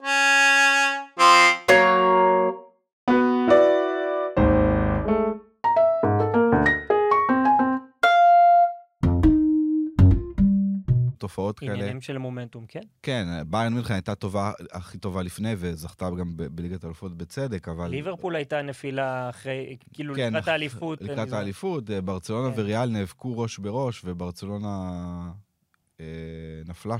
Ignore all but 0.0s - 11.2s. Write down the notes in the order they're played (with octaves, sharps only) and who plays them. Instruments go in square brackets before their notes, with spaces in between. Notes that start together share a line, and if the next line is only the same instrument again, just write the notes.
[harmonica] C#4
F3 C4
[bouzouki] F#3 A#3 A#4 C#5
[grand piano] B3 F#4 B4
E4 F#4 B4 D5
G#1 D#2 C5
G#3 A3
[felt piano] A#5
E5
G#2
A4
A#3
D2
A#6
G#4
C#6
C4
G#5
C4
[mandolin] F5
[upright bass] F2
D#4
F#2
F4
G3
B2